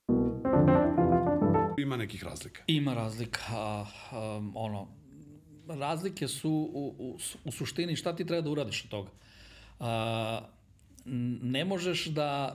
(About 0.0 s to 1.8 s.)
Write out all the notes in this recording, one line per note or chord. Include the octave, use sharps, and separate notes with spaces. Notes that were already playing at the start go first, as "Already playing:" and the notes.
C2 B2
C4
F2 D3 F3 D4
C4
D4
E4
F2 C3 E3 F4
F4
D4
G2 E3 A4
A4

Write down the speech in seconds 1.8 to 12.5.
ima nekih razlika? Ima razlika, um, ono, razlike su u, u, u suštini šta ti treba da uradiš od toga. A, ne možeš da,